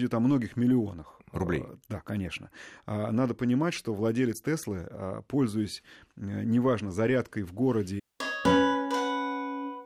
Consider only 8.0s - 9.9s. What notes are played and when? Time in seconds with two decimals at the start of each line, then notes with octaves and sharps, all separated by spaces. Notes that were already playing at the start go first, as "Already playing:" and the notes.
8.20 C#5 D#5
8.45 C#4 B4
8.91 B4 F#5